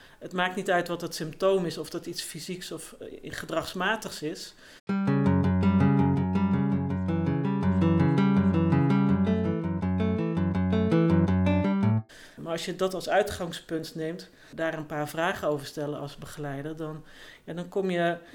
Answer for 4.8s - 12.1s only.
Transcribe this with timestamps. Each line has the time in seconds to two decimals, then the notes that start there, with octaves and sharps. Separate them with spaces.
4.89 G3
5.07 C#3
5.26 F#2
5.44 F#2
5.63 G3
5.80 C#3
5.99 F#2
6.17 F#2
6.35 G3
6.53 C#3
6.72 F#2
6.90 F#2
7.08 E3
7.26 C#3
7.45 G3
7.63 F#2
7.81 E3
8.00 C#3
8.18 G3
8.36 F#2
8.54 E3
8.72 C#3
8.90 G3
9.09 F#2
9.27 A3
9.45 E3
9.64 F#2
9.82 F#2
10.00 A3
10.18 E3
10.37 F#2
10.55 F#2
10.73 A3
10.92 E3
11.10 F#2
11.28 F#2
11.46 D4
11.64 G3
11.83 A2